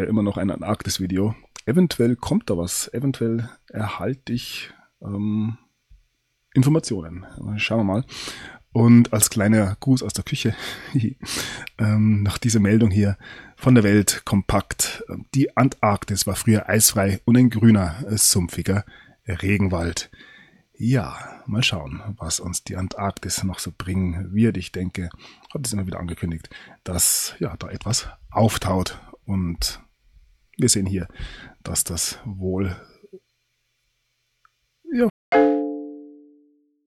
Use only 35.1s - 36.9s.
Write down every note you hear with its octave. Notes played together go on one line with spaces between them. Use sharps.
D4 A4 C5 F5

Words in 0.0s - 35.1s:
immer noch ein Antarktis-Video. Eventuell kommt da was. Eventuell erhalte ich ähm, Informationen. Schauen wir mal. Und als kleiner Gruß aus der Küche, ähm, nach dieser Meldung hier von der Welt kompakt. Die Antarktis war früher eisfrei und ein grüner, sumpfiger Regenwald. Ja, mal schauen, was uns die Antarktis noch so bringen wird. Ich denke, hat es immer wieder angekündigt, dass ja da etwas auftaut. Und wir sehen hier, dass das wohl ja